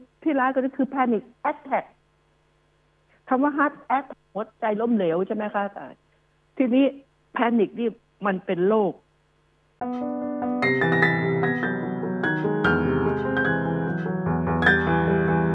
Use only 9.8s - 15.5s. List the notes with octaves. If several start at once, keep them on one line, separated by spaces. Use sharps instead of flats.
B3
D4
D4
B3
C3 A#6 C7
E3 A6
A#6
E3 A6 B6
C3
B3 G#6 A#6
F#3 G6 A6
F#3
F#3
D#3 F#6 G#6
G#3
E2 F6 G6
C3
G#3
C4
G6
E3 F#6 G#6
E3
F#3
F#3
E2
E2
G#6
G3 G6 A6
E3
G3
E3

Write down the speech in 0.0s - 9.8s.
ที่ร้ายก็คือ panic attack คำว่า heart attack หัวใจล้มเหลวใช่ไหมคะ ทีนี้แพนิคนี่มันเป็นโรค